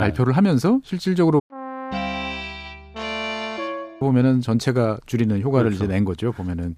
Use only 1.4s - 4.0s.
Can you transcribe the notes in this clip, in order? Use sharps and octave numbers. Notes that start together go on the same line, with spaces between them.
C4
D2 G3 E4 G4 F5
A3 F4 D5
E4 C#5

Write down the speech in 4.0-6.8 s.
보면은 전체가 줄이는 효과를 그렇죠. 이제 낸 거죠. 보면은